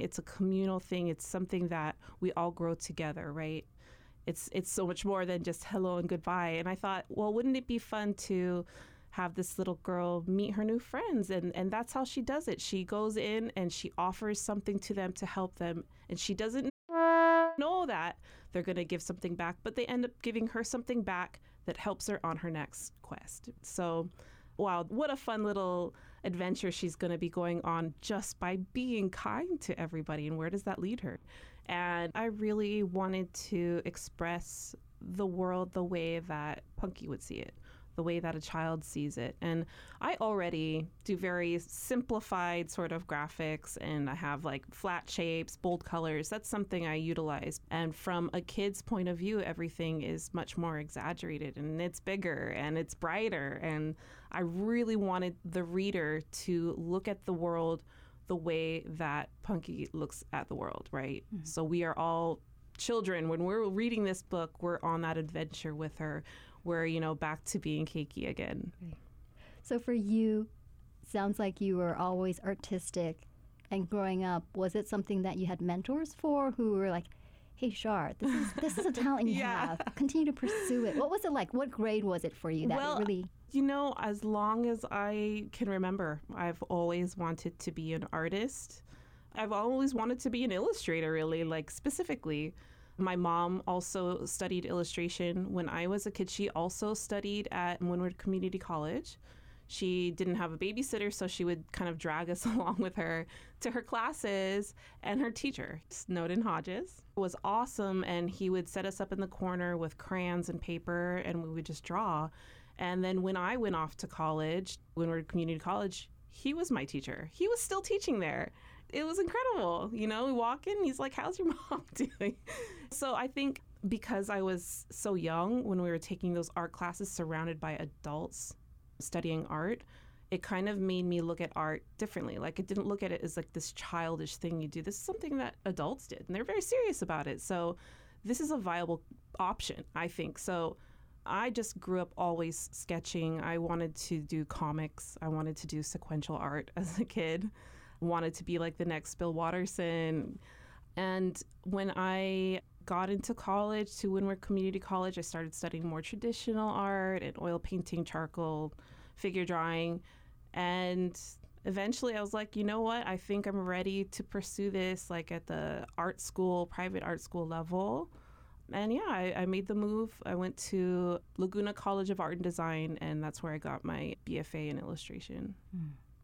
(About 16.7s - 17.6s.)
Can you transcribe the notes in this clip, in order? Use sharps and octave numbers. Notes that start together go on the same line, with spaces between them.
E4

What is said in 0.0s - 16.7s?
It's a communal thing. It's something that we all grow together right? It's it's so much more than just hello and goodbye. And i thought well wouldn't it be fun to have this little girl meet her new friends and and that's how she does it. She goes in and she offers something to them to help them and she doesn't